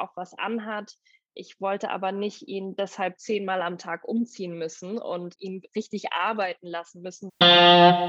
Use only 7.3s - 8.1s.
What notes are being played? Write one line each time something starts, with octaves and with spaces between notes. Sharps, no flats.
F3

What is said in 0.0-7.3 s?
auch was anhat. Ich wollte aber nicht ihn deshalb zehnmal am Tag umziehen müssen und ihn richtig arbeiten lassen müssen,